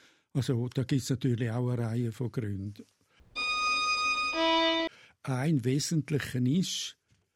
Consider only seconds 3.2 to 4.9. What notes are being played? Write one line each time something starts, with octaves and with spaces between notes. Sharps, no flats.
D#6
E4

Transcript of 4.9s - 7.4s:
Ein wesentlicher ist,